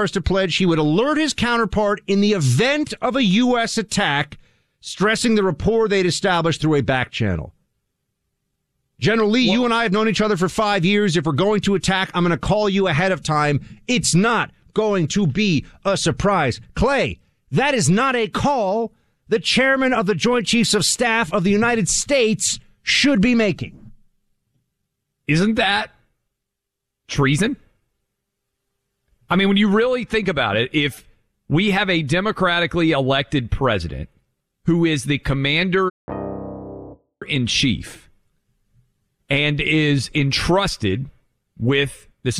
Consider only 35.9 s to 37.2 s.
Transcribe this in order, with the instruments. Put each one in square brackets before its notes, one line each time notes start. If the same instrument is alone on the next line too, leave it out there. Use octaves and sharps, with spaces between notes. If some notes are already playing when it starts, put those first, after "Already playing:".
[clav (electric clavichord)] C2 G2 D#5